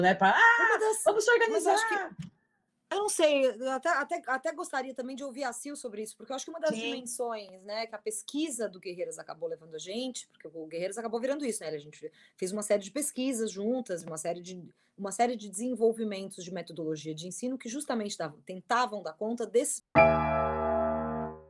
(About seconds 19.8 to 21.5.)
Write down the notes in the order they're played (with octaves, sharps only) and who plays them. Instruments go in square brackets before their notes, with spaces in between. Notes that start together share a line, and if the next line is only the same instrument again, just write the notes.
[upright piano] D#2 E5 G#5 D7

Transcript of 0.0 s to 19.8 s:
né, para ah, das, vamos se organizar. Eu não sei, eu até, até, até gostaria também de ouvir a Sil sobre isso, porque eu acho que uma das Sim. dimensões, né, que a pesquisa do Guerreiras acabou levando a gente, porque o Guerreiras acabou virando isso, né? A gente fez uma série de pesquisas juntas, uma série de, uma série de desenvolvimentos de metodologia de ensino que justamente davam, tentavam dar conta desses